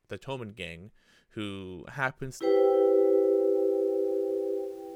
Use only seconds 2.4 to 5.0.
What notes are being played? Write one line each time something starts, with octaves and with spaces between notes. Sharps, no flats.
E4 G4 B4 C5 G5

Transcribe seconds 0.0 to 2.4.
the Toman gang, who happens